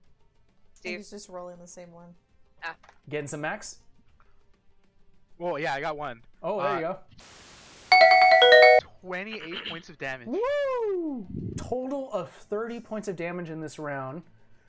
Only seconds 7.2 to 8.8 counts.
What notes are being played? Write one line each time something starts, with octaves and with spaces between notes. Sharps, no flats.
F#5
E5
F#5
F#5
E5
B4
D#5
F#5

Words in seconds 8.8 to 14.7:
28 points of damage. Woo! Total of 30 points of damage in this round.